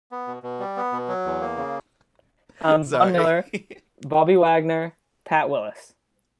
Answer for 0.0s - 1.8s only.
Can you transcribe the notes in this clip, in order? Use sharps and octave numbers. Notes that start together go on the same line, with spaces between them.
B3
B2
B2
G3
B3
B2
F#3
E2
A#3
C#3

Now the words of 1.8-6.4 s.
Um, Von Sorry. Miller, Bobby Wagner, Pat Willis.